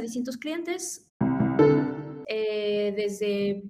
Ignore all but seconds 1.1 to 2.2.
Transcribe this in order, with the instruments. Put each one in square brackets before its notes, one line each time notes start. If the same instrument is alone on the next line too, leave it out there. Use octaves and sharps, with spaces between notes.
[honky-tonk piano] C2
C2
D3 A4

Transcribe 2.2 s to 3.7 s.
desde,